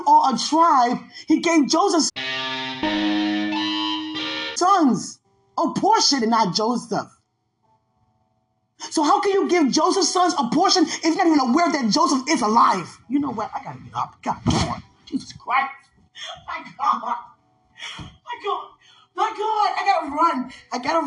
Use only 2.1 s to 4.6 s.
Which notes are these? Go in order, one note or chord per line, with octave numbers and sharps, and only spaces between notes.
C3
G#2 D#4
A5 B5
G4 A#4